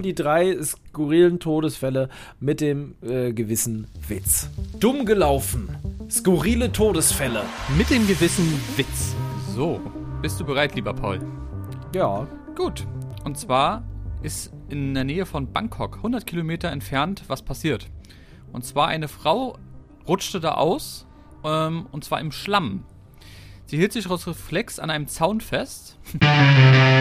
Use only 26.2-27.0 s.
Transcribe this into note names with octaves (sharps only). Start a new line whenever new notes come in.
D3
C#3
C3
C3